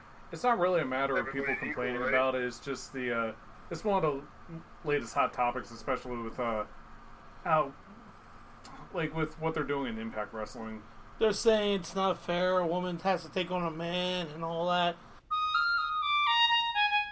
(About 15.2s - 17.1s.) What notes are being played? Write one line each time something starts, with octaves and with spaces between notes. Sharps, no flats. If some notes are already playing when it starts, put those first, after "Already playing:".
D#6
F6
D#6
D6
A#5
A#5
G#5
G#5